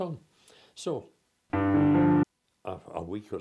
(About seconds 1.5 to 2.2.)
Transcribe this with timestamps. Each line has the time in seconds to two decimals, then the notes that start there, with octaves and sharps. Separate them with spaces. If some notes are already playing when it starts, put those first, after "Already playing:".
1.53 G2
1.74 D3
1.94 F3